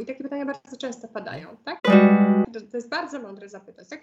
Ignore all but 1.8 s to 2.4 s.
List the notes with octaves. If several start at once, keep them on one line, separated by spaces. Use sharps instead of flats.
G3 G#3 F#4 B4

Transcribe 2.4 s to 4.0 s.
To, to, jest bardzo mądre zapytać, tak?